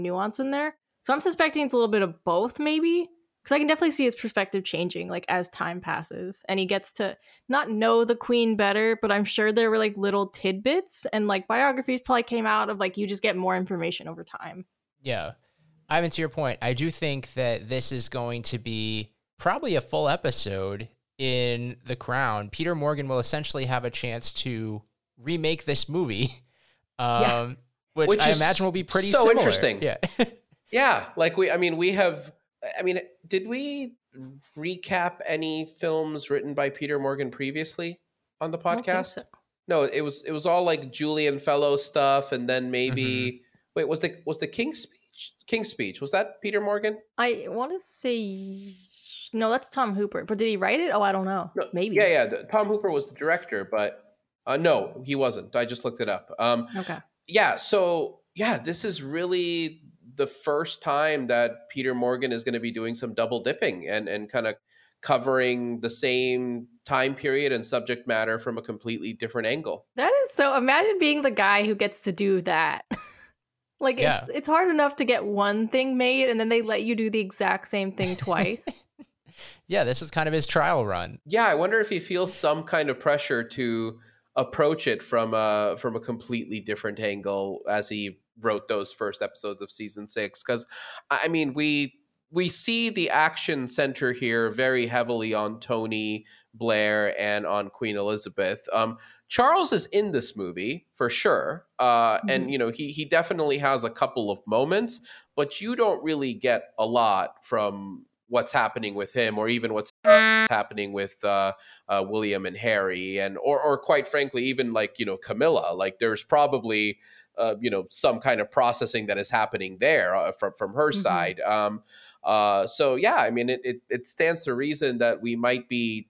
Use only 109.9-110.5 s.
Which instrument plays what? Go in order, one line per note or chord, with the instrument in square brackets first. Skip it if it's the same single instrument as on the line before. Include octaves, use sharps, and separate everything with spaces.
[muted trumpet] A3 [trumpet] D#5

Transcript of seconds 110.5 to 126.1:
happening with uh, uh, William and Harry and or or quite frankly even like you know Camilla. Like there's probably uh, you know some kind of processing that is happening there uh, from from her Mhm. side. Um, uh, so yeah I mean it, it it stands to reason that we might be